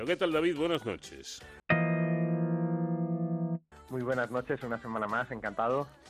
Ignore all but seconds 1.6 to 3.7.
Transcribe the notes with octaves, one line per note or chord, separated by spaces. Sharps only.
E3 F3 A#3 D#5